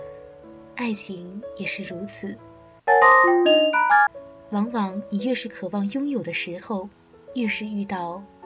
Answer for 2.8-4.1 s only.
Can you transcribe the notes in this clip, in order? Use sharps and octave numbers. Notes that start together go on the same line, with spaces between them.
A#4 C#5 F#5 G#5 A5 A6
C5 A5 C6 D6 D#6 A#6
F4 G5
D4 D#4 D#5 F7
A#5 B5 F#6 D7
G#5 D6 F6 G#6 A6